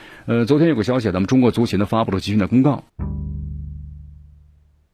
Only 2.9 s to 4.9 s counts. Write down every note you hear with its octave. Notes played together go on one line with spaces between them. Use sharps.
D1 G1 D2 G3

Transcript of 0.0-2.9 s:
呃，昨天有个消息，咱们中国足协呢发布了集训的公告。